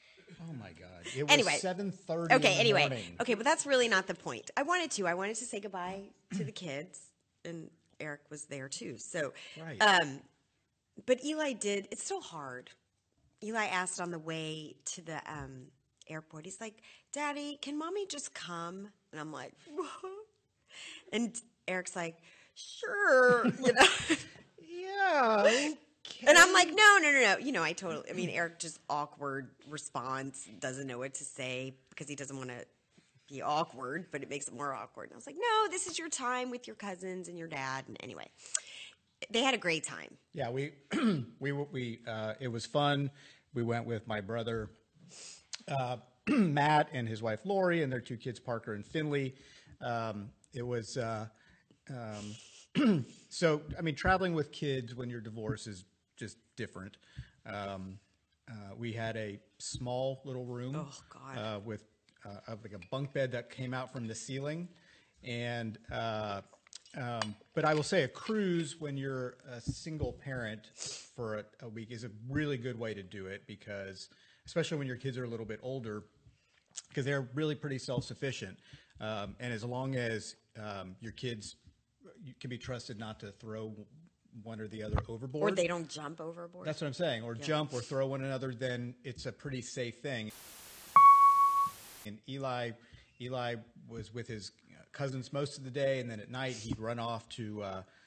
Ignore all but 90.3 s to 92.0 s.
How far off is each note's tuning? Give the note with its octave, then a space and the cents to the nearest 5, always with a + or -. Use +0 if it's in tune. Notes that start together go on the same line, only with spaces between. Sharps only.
C#6 +10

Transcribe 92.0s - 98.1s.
And Eli, Eli was with his cousins most of the day, and then at night he'd run off to uh,